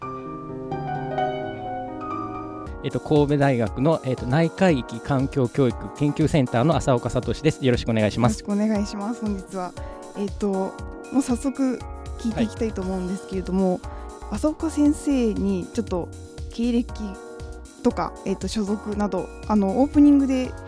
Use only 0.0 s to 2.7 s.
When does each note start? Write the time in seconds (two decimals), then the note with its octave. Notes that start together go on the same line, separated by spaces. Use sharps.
0.02 C3 D6
0.25 D#3
0.49 C3
0.71 D2 G5
0.87 F#5
0.95 C3 G5
1.11 D#5
1.17 C3 F#5
1.41 A2
1.65 C4
1.88 D#4
2.01 D#6
2.10 A2 D6
2.34 D#4 D6